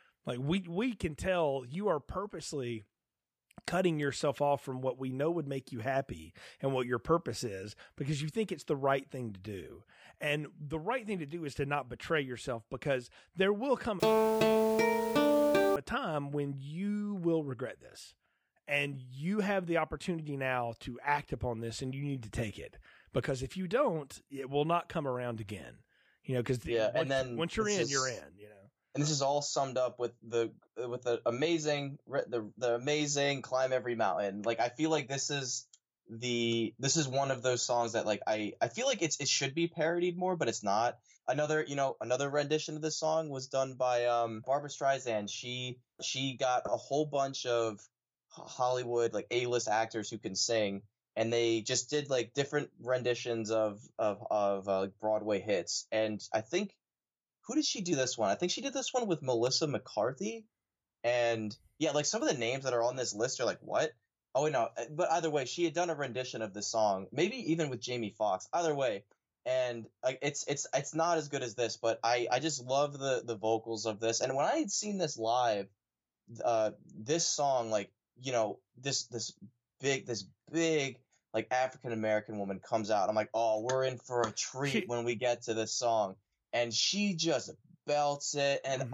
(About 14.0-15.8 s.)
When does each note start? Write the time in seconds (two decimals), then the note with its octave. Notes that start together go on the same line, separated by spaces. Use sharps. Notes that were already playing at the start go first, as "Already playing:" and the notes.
14.03 A3
14.41 A3
14.79 A#4
15.16 D4
15.55 G4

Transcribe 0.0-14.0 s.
Like we we can tell you are purposely cutting yourself off from what we know would make you happy and what your purpose is because you think it's the right thing to do. And the right thing to do is to not betray yourself because there will come